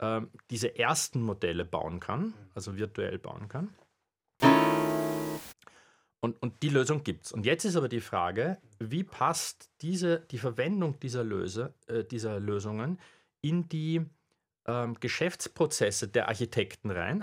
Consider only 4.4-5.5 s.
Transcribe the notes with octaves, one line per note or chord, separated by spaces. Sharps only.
C3 D#3 A3 C#4 E4 F4